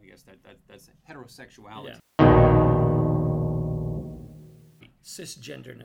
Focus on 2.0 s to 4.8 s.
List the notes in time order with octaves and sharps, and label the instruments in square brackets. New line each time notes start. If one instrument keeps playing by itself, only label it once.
[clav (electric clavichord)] A#1 D#2 B2 D#3